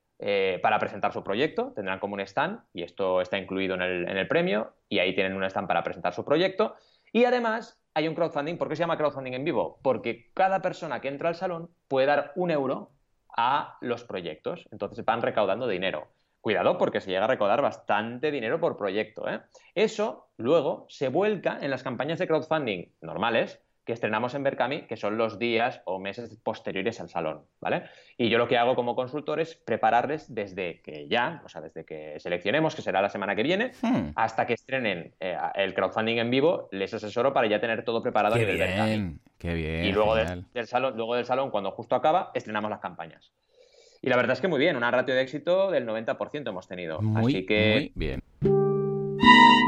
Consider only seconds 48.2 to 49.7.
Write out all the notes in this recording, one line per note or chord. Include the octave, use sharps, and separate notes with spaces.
D3 G#3 G4
A3 B3 D#4 A#5 B5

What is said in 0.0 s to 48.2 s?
eh, para presentar su proyecto. Tendrán como un stand, y esto está incluido en el, en el premio, y ahí tienen un stand para presentar su proyecto. Y además hay un crowdfunding. ¿Por qué se llama crowdfunding en vivo? Porque cada persona que entra al salón puede dar un euro a los proyectos. Entonces van recaudando dinero. Cuidado porque se llega a recaudar bastante dinero por proyecto. ¿eh? Eso luego se vuelca en las campañas de crowdfunding normales que estrenamos en Berkami, que son los días o meses posteriores al salón, ¿vale? Y yo lo que hago como consultor es prepararles desde que ya, o sea, desde que seleccionemos, que será la semana que viene, Hmm. hasta que estrenen eh, el crowdfunding en vivo, les asesoro para ya tener todo preparado Qué nivel Berkami. bien, qué bien. Y luego del salón, luego del salón, cuando justo acaba, estrenamos las campañas. Y la verdad es que muy bien, una ratio de éxito del 90% hemos tenido. Muy, Así que muy bien.